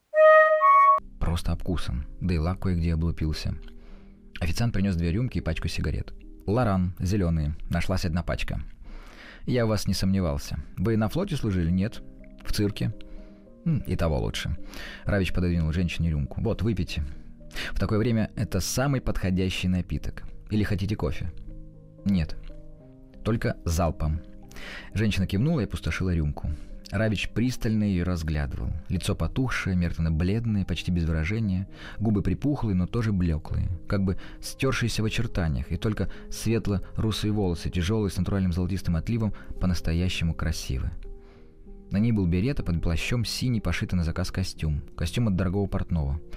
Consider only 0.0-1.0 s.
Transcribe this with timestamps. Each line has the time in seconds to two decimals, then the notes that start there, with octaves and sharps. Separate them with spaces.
0.15 D#5
0.60 C#6